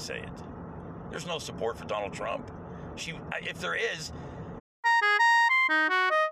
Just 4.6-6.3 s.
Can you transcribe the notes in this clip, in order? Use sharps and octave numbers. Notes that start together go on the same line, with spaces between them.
A#5
G#4
A#5
C6
D#4
F#4
D#5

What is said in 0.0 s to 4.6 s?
say it. There's no support for Donald Trump. She, if there is,